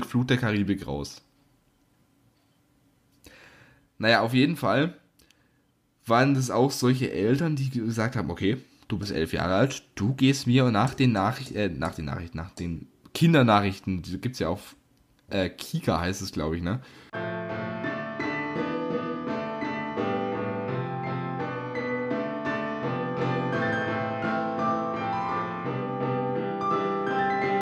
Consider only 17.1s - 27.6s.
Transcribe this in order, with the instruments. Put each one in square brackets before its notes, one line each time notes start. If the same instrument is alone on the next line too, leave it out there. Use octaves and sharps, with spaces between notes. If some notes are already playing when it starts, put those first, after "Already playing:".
[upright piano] A2 F3 A3 G6
A2 F3 A3
D3 A3 D4 A6
D3 A3 D4 B6
E3 B3 D4
E3 B3 D4
D3 A3 D4
D3 A3 D4 B6
A2 G3 B3 D4
A2 G3 B3 D4
C3 F3 C4
C3 F3 C4 C7
B2 B3 D4
B2 B3 D4 B6
D3 A3 D4
D3 A3 D4 A6
C3 F3 B3 D4
C3 F3 B3 D4
A2 E3 A3 C4 G6
A6
G6
A2 E3 A3 C4
E3 A3 C4 F6
E3 A3 C4 D6
A2 F3 C4 G5
A5
B5
C6
A2 F3 C4 D6
C3 G3 B3 D4
C3 G3 B3 D4
E3 G3 D4
D6
E3 G3 D4 E6
D3 G3 C4 G6
A6
B6
D3 G3 C4 C7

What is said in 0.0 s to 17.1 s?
Flut der Karibik raus. Naja, auf jeden Fall waren das auch solche Eltern, die gesagt haben, okay, du bist elf Jahre alt, du gehst mir nach den Nachrichten, äh, nach den Nachrichten, nach den Kindernachrichten, die gibt's ja auf äh, Kika heißt es, glaube ich, ne?